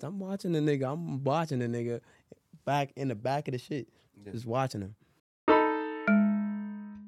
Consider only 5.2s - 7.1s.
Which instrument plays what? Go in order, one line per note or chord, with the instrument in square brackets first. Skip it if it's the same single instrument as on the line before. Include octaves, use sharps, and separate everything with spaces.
[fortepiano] D#4 A4 B5
[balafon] G#3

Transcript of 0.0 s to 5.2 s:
I'm watching the nigga. I'm watching the nigga back in the back of the shit. Yeah. Just watching him.